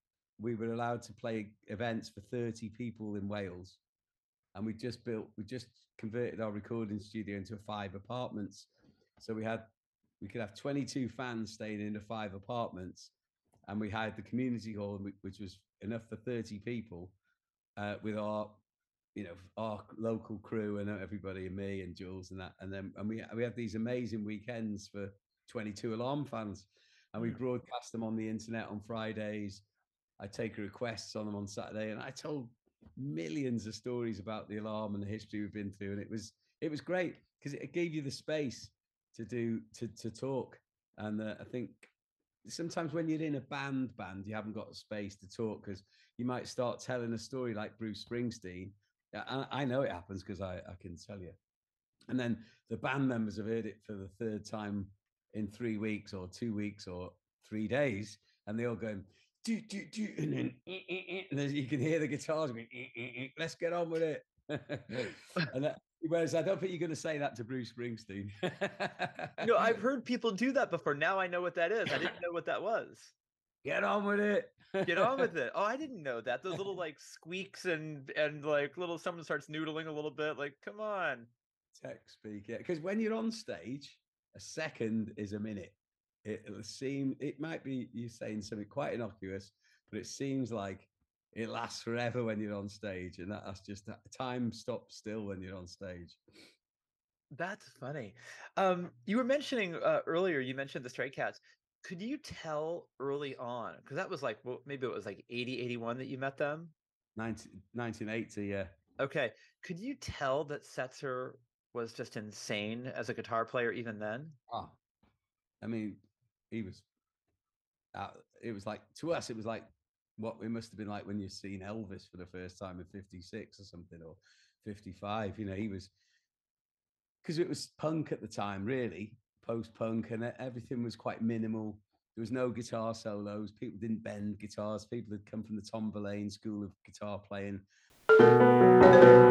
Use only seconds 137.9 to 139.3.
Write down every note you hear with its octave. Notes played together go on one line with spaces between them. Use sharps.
A4
B2 A#4
B3
F#3
C2 C#5
C5
B2 B4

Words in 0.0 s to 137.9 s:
we were allowed to play events for 30 people in wales. And we just built we just converted our recording studio into five apartments. So we had we could have 22 fans staying in the five apartments and we had the community hall which was enough for 30 people uh, with our you know our local crew and everybody and me and jules and that and then and we we had these amazing weekends for 22 alarm fans and we broadcast them on the internet on fridays. I take requests on them on saturday and i told millions of stories about the alarm and the history we've been through and it was it was great because it gave you the space to do to to talk. And uh, I think sometimes when you're in a band band, you haven't got space to talk because you might start telling a story like Bruce Springsteen. I, I know it happens because I, I can tell you. And then the band members have heard it for the third time in three weeks or two weeks or three days, and they all going, do, do, do, and then, eh, eh, eh, and then you can hear the guitars going, let's get on with it. and that, Whereas I don't think you're going to say that to Bruce Springsteen. no, I've heard people do that before. Now I know what that is. I didn't know what that was. Get on with it. Get on with it. Oh, I didn't know that. Those little like squeaks and and like little someone starts noodling a little bit. Like, come on. Tech speak, yeah. Because when you're on stage, a second is a minute. It, it'll seem it might be you saying something quite innocuous, but it seems like it lasts forever when you're on stage, and that, that's just that time stops still when you're on stage. That's funny. Um, you were mentioning uh, earlier. You mentioned the Stray Cats. Could you tell early on? Because that was like, well, maybe it was like 80, 81 that you met them. 19, 1980, yeah. Okay. Could you tell that Setzer was just insane as a guitar player even then? Oh, I mean, he was. Uh, it was like to us, it was like what it must have been like when you've seen Elvis for the first time in '56 or something, or '55. You know, he was because it was punk at the time, really post punk, and everything was quite minimal. There was no guitar solos. People didn't bend guitars. People had come from the Tom Verlaine school of guitar playing,